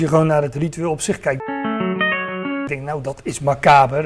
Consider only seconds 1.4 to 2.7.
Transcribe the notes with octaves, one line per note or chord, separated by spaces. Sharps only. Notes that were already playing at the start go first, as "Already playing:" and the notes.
Already playing: A4
C#4
A3
F#3
F#3 D#5
F#3 C#5
F#3
C#4